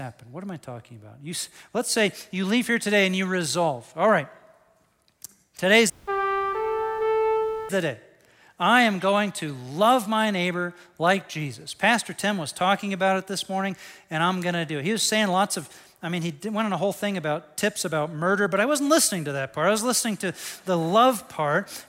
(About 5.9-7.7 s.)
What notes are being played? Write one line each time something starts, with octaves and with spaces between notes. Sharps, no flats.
G4
A4
A4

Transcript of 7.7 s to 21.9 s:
the day. I am going to love my neighbor like Jesus. Pastor Tim was talking about it this morning, and I'm going to do it. He was saying lots of I mean, he went on a whole thing about tips about murder, but I wasn't listening to that part. I was listening to the love part,